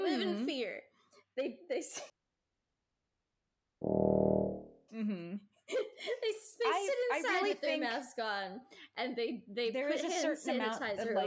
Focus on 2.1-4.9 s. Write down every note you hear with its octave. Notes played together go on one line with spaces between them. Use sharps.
D#1